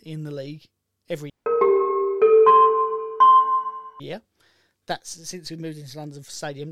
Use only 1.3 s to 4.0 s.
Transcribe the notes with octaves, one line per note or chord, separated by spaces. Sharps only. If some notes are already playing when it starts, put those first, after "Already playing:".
A#4
G4
A4
C6
C6